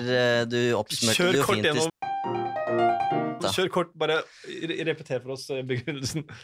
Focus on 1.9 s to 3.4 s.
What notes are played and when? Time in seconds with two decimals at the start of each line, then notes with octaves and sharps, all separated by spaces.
2.02 G5
2.24 A#2 G3 C4 A#5
2.35 G5
2.45 G5
2.56 D#5
2.67 A#2 F3 A#3 D#5
2.79 F5
2.89 G5
3.00 G5
3.10 C3 D#3 A#3 F5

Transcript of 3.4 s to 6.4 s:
stad. Kjør kort, bare re- repeter for oss eh, begrunnelsen.